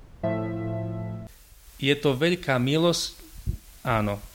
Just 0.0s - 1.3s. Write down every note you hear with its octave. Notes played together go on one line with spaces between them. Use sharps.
A2 F3 E5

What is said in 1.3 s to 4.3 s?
je to veľká milosť Áno,